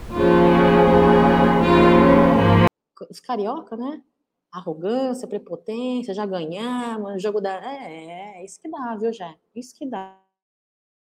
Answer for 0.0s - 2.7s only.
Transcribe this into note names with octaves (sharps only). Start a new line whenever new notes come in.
D#2 C#3 F3 F4
G#4
D#2 C#3 F3
D#2 C#3 F3 F4
C#4
G#2 F3 A#3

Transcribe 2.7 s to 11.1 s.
os carioca, né? Arrogância, prepotência, já ganhamos, jogo da. É, é isso que dá, viu, Jé? Isso que dá.